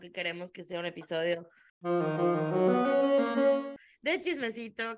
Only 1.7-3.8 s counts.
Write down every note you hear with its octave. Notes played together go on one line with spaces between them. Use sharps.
F3
D#3
F3
D#3
F#3
B3
C#4
C#4
A#3
C#4